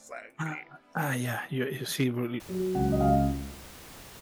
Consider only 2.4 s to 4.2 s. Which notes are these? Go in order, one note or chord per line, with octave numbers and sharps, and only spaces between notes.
F#3
C#2 F#5
D#5
C#2 F5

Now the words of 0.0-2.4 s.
sangre. Ah, ah, ya, yo, yo sí,